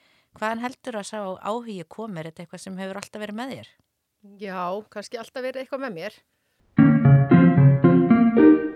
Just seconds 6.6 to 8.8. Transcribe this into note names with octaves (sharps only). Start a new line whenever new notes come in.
D#3 A#3 C#4
C#3
F3 C4 F4
C#3
F3 C4 F4
A#3
D#4 G4 A#4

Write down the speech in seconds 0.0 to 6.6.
Hvaðan heldur að sá áhugi komir þetta eitthvað sem hefur alltaf verið með þér? Já, kannski alltaf verið eitthvað með mér.